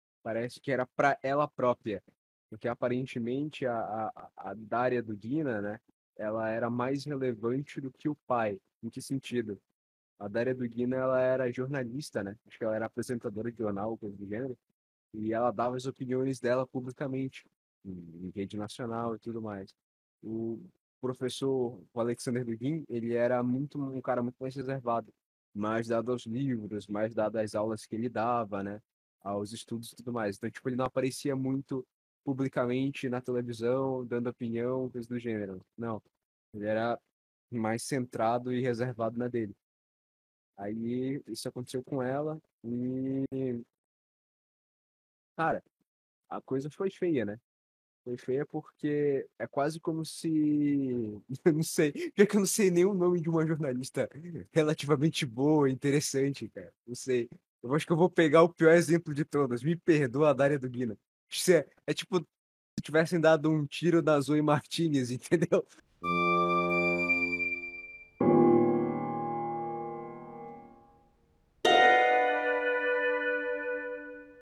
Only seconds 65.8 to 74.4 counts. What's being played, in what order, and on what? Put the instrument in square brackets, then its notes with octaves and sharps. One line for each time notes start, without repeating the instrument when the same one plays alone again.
[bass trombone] F2 [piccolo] D6
[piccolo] D7
[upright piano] A#2 D#3 G3 B3 C#4
[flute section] D4 B4 D5 [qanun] D#5 F5 F#5